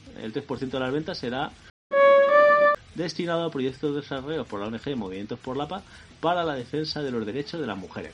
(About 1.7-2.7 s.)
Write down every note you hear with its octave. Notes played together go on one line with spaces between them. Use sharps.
C#5
D5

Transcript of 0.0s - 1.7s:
El 3% de las ventas será